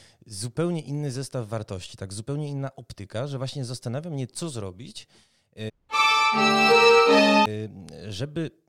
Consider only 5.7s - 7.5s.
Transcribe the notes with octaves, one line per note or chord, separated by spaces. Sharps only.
A4 D6 E6
D3 A3 G4 E6
A#4
G#3 C#4 D#5 A5